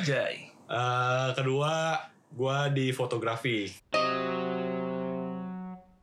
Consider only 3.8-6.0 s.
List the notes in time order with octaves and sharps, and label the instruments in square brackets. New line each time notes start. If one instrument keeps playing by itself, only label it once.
[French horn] C3 [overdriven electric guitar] F#3 [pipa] D#5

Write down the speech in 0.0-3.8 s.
Jai. Eh, kedua, gue di fotografi.